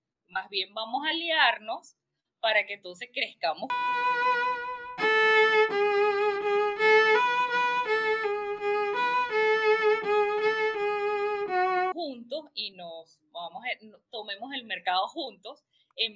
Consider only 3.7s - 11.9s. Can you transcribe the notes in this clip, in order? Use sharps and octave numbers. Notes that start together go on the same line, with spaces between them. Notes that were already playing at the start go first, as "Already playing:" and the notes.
Already playing: B4
A4
G#4
G#4
A4
B4
B4
A4
G#4
G#4
B4
A4
G#4
A4
G#4
F#4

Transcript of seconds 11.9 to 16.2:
juntos y nos vamos tomemos el mercado juntos en